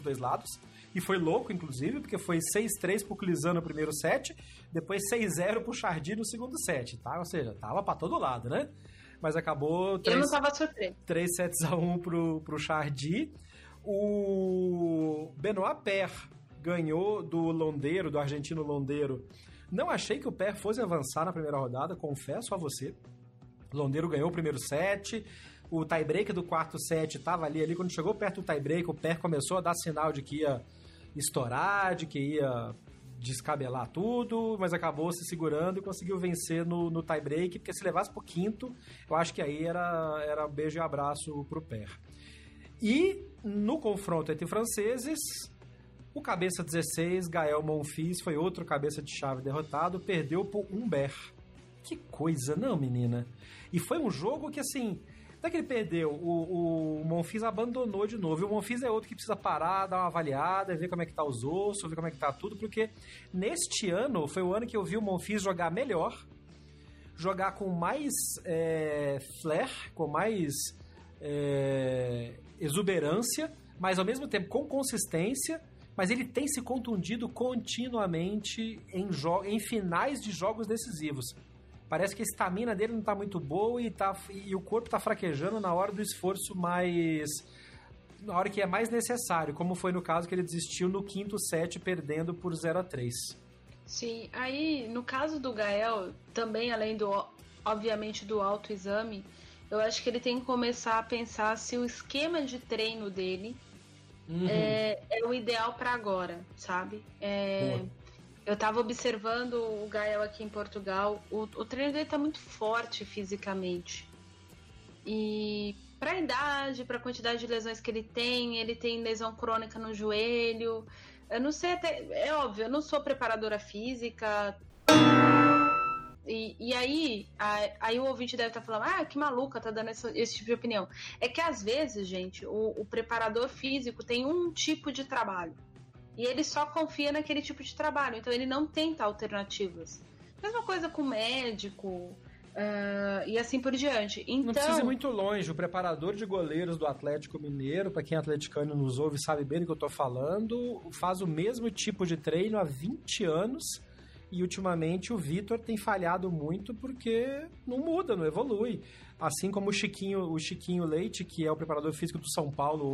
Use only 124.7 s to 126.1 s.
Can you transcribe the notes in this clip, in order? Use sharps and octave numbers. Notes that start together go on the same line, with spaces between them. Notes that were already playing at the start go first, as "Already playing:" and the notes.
B2 D3 D#3 D4 D#4 E6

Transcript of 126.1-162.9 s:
E, e aí, a, aí o ouvinte deve estar tá falando, ah, que maluca, tá dando esse, esse tipo de opinião. É que às vezes, gente, o, o preparador físico tem um tipo de trabalho. E ele só confia naquele tipo de trabalho. Então ele não tenta alternativas. Mesma coisa com médico. Uh, e assim por diante. Então, não precisa ir muito longe. O preparador de goleiros do Atlético Mineiro, para quem é atleticano nos ouve, sabe bem do que eu estou falando, faz o mesmo tipo de treino há 20 anos e ultimamente o Vitor tem falhado muito porque não muda, não evolui. Assim como o Chiquinho, o Chiquinho Leite, que é o preparador físico do São Paulo